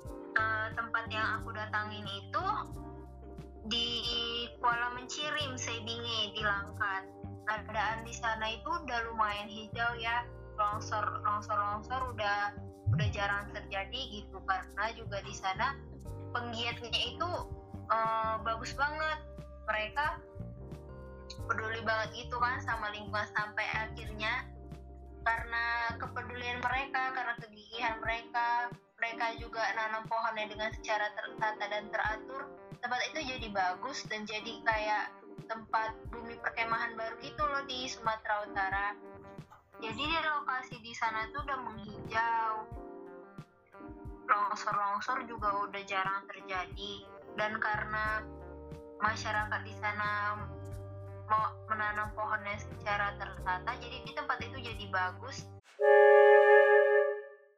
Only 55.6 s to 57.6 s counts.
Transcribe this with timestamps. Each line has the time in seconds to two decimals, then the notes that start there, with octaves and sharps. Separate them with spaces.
55.80 G#4 C#5 D5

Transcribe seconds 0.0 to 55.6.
uh, tempat yang aku datangin itu di Kuala Mencirim Sebinge di Langkat. Keadaan di sana itu udah lumayan hijau ya. Longsor longsor longsor udah udah jarang terjadi gitu. Karena juga di sana penggiatnya itu uh, bagus banget mereka peduli banget gitu kan sama lingkungan sampai akhirnya karena kepedulian mereka karena kegigihan mereka mereka juga nanam pohonnya dengan secara tertata dan teratur tempat itu jadi bagus dan jadi kayak tempat bumi perkemahan baru gitu loh di Sumatera Utara. Jadi di lokasi di sana tuh udah menghijau. Longsor-longsor juga udah jarang terjadi dan karena masyarakat di sana mau menanam pohonnya secara tertata jadi di tempat itu jadi bagus.